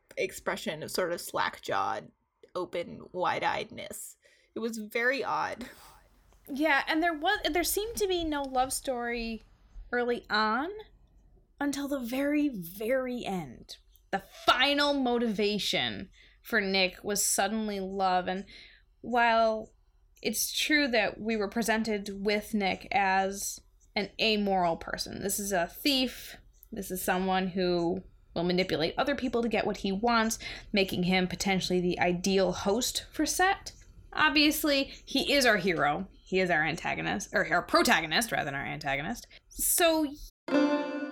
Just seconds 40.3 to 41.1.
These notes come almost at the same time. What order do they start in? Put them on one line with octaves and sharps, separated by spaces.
F4 C4 D4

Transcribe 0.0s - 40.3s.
expression of sort of slack jawed, open, wide eyedness. It was very odd. Yeah, and there was there seemed to be no love story early on until the very, very end. The final motivation for Nick was suddenly love. And while it's true that we were presented with Nick as an amoral person, this is a thief, this is someone who will manipulate other people to get what he wants, making him potentially the ideal host for Set. Obviously, he is our hero. He is our antagonist, or our protagonist rather than our antagonist. So,